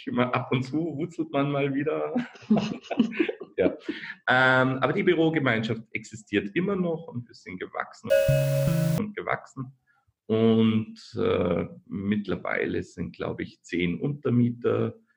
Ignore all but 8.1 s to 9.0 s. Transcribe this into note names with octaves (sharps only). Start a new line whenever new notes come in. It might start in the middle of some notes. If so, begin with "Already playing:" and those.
Already playing: C#5 D#5
C#3
E3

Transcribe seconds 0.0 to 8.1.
Ab und zu wurzelt man mal wieder. ja. Ähm, aber die Bürogemeinschaft existiert immer noch und wir sind gewachsen